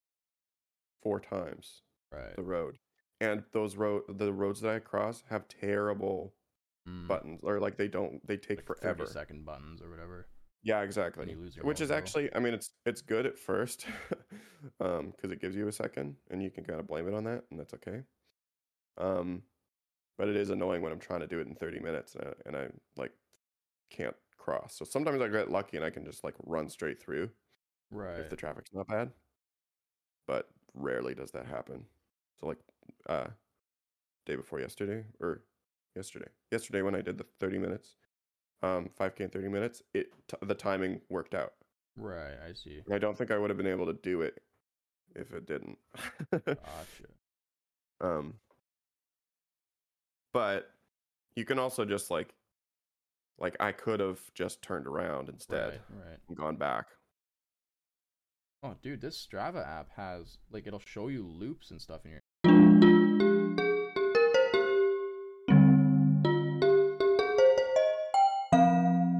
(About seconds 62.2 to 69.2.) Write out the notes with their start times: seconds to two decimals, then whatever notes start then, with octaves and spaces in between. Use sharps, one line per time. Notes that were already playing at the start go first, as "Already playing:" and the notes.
62.44 F3 G#3 D4 F4
62.82 F4
63.20 G4
63.58 G#4
63.96 G4
64.15 A#4
64.34 C5
64.54 G4
65.48 D3 G3 C4
66.25 F4
66.62 G4
67.00 G4
67.19 G#4
67.38 C5
67.58 C5
67.76 D#5
68.14 G5
68.52 F3 C4 F5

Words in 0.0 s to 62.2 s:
four times Right. the road, and those road the roads that I cross have terrible Mm, buttons, or like they don't they take like forever. Second buttons or whatever. Yeah, exactly. you lose your Which is actually, I mean, it's it's good at first, um, because it gives you a second, and you can kind of blame it on that, and that's okay. Um, but it is annoying when I'm trying to do it in 30 minutes, and I, and I like can't cross. So sometimes I get lucky and I can just like run straight through Right. if the traffic's not bad. But rarely does that happen. So like, uh, day before yesterday or yesterday, yesterday when I did the 30 minutes, um, 5k in 30 minutes, it t- the timing worked out. right. I see. I don't think I would have been able to do it if it didn't. Gotcha. um, but you can also just like, like I could have just turned around instead Right. Right. and gone back. Oh, dude, this Strava app has like it'll show you loops and stuff in your